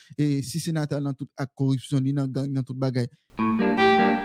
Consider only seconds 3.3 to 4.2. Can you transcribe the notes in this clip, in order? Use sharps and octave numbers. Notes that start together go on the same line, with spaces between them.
A2
G3 A#3 D4
A2 G4
G3 A#3 D4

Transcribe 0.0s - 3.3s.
e si senate nan tout ak korupsyon li nan gang nan tout bagay,